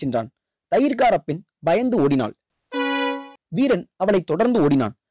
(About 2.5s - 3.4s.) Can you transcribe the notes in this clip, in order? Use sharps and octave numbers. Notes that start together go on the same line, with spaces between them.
C#4 B4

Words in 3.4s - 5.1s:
வீரன் அவளை தொடர்ந்து ஓடினான்.